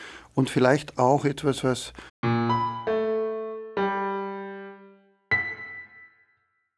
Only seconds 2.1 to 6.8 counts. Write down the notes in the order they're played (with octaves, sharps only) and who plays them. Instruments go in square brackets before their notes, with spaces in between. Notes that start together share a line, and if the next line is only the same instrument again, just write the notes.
[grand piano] A#2
B5
A3
G3
[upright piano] B6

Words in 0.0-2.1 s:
Und vielleicht auch etwas, was